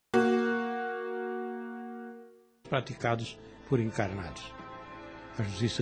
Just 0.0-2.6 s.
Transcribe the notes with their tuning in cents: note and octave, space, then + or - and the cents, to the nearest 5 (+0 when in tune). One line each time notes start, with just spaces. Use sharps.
A#3 +0 F#4 +0